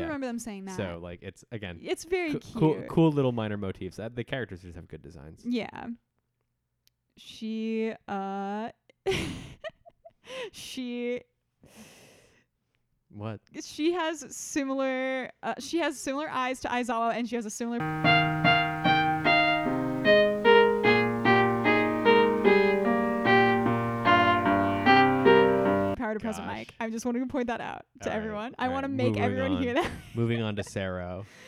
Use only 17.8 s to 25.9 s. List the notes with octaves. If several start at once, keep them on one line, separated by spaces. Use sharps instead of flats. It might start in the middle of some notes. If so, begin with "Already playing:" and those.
Already playing: D#3
D#3 F5
D#3 F5
D#3 G5
D#4 F5
C3
G#3 D#5
G#3 A#4
A#2 G#4
A#2 G4
D#4 G#4
G#3 A#4
G3 G#4
A#3
A#2 G4
A#2
G2 F4
G2
C3 G4
G3 A#4
G2